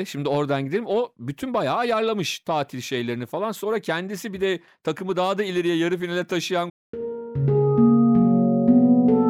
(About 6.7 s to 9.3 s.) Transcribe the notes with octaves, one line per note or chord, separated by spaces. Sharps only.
A#4
C#3
G#4
A#3
F#3
B3
A4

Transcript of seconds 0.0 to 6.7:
şimdi oradan gidelim. O bütün bayağı ayarlamış tatil şeylerini falan. Sonra kendisi bir de takımı daha da ileriye yarı finale taşıyan